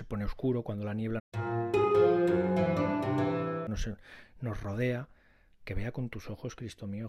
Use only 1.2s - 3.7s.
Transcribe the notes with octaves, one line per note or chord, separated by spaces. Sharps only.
A#2
G#4
F3
F#2
E3
D4
C3
E3